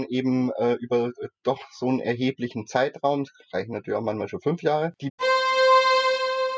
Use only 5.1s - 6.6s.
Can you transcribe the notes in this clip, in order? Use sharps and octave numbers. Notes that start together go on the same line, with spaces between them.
C5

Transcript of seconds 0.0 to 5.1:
eben äh, über äh, doch so einen erheblichen Zeitraum, reichen natürlich auch manchmal schon fünf Jahre, die